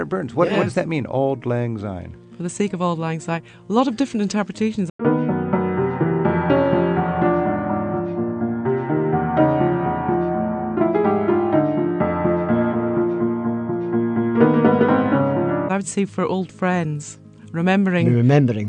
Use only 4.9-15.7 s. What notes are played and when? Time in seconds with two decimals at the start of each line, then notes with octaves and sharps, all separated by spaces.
4.99 A#3
5.05 D#3 B3
5.29 F#2
5.53 F#2
5.77 C3
6.01 E3
6.25 F2
6.48 C3 C#4
6.72 F3
6.96 E2
7.21 F3 D4
7.45 G#2
7.69 G#2
7.93 F3
8.17 A#2
8.41 A#2
8.65 C3
8.89 D#3
9.13 E2
9.37 C#3 D#4
9.60 F3
9.85 E2
10.08 F3
10.33 A2
10.57 A2
10.77 F4
10.80 F3 E4
10.95 G#4
11.04 G#2 G4
11.28 G#2 F4
11.52 D3 D#4
11.77 F3
12.00 F2
12.25 F3
12.49 A#2
12.73 A#2
12.96 F3
13.20 A#2
13.44 A#2
13.69 F3
13.93 A#2
14.16 A#2
14.35 A#3
14.40 D#3 B3
14.54 A#3
14.64 G#2 B3
14.81 B3
14.88 G#2 C4
15.12 C#3 C#4
15.36 F3
15.49 D4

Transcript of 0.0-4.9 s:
it burns. What, Yeah. what does that mean, Old Lang Syne? For the sake of old lang syne. A lot of different interpretations.